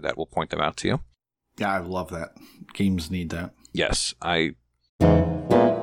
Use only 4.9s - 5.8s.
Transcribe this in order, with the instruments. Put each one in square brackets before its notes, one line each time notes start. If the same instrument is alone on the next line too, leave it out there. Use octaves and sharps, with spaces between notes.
[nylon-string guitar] E2 C#3 E3 G#3 D#4 [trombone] G#2
[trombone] A#2 [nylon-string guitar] G#3 B3 E4 B4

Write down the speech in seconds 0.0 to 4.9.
that will point them out to you. Yeah, I love that. Games need that. Yes, I